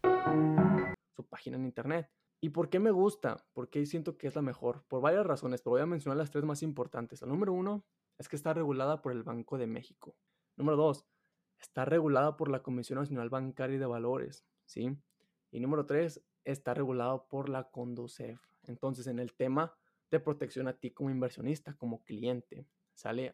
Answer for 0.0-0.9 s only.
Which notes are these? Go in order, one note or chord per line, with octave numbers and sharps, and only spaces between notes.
F#4
D#3
F#2
B6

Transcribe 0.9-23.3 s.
su página en internet. ¿Y por qué me gusta? Porque siento que es la mejor. Por varias razones, pero voy a mencionar las tres más importantes. La número uno es que está regulada por el Banco de México. Número dos, está regulada por la Comisión Nacional Bancaria y de Valores, ¿sí? Y número tres, está regulado por la Conducef. Entonces, en el tema de protección a ti como inversionista, como cliente, ¿sale?